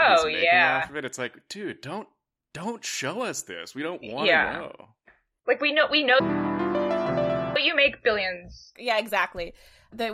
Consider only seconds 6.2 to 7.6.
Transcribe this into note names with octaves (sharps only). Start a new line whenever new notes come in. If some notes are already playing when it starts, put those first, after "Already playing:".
Already playing: E2 B2 G3 E4
D4
E4
F4
D5
E5
D2 C3 F3 E5
D5
E5